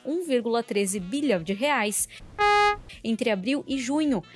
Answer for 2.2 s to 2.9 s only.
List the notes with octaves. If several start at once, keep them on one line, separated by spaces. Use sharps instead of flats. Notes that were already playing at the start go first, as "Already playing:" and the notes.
G#4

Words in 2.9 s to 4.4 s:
entre abril e junho